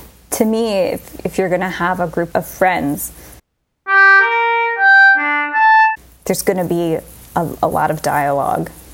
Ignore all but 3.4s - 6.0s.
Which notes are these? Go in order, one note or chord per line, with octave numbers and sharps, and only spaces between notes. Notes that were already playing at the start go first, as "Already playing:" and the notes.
G4
A#4
G5
D4
A5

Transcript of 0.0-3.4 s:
to me, if, if you're going to have a group of friends,